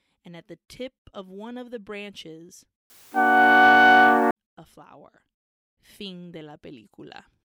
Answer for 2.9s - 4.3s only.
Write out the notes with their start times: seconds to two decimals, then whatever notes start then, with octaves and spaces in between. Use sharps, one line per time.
3.13 A#3 D4 F#4 F#5